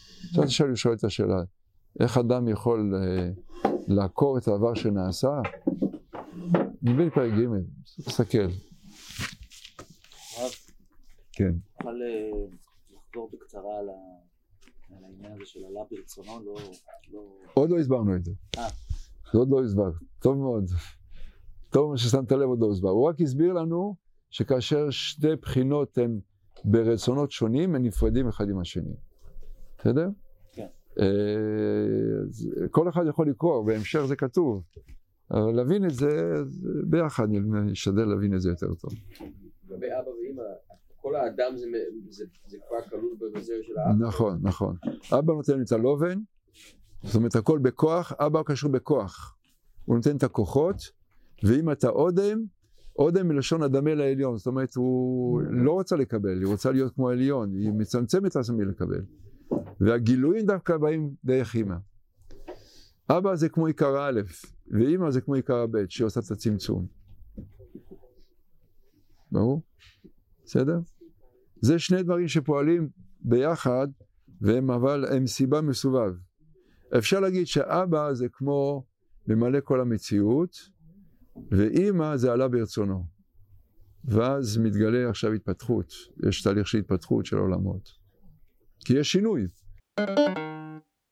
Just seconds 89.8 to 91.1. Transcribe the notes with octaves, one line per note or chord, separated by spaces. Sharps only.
G#3
G3
D4
F#3
D#3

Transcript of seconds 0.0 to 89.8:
משרד ישרים הוא שואל את השאלה, איך אדם יכול אה, לעקור את הדבר שנעשה? נדמה לי פרק ג', תסתכל. כן. תוכל אה, לחזור בקצרה על העניין הזה של עלה ברצונו, לא... לא- עוד לא הסברנו את זה. אה. זה עוד לא הסבר, טוב מאוד. טוב ששמת לב עוד לא הסבר. הוא רק הסביר לנו שכאשר שתי בחינות הן ברצונות שונים, הם נפרדים אחד עם השני. בסדר? כן. אה, כל אחד יכול לקרוא, בהמשך זה כתוב. אבל להבין את זה, ביחד נשתדל להבין את זה יותר טוב. לגבי אבא ואמא, כל האדם זה, זה, זה כבר כלול בזרע של האבא? נכון, נכון. אבא נותן את הלובן, זאת אומרת הכל בכוח, אבא קשור בכוח. הוא נותן את הכוחות, ואם אתה אודם, אודם מלשון אדמה לעליון, זאת אומרת הוא לא רוצה לקבל, היא רוצה להיות כמו עליון, היא מצמצמת את עצמי לקבל. והגילויים דווקא באים דרך אימא. אבא זה כמו עיקר א', ואימא זה כמו עיקר ב', שהיא עושה את הצמצום. ברור? בסדר? זה שני דברים שפועלים ביחד, והם אבל הם סיבה מסובב. אפשר להגיד שאבא זה כמו ממלא כל המציאות, ואימא זה עלה ברצונו. ואז מתגלה עכשיו התפתחות, יש תהליך של התפתחות של עולמות. כי יש שינוי,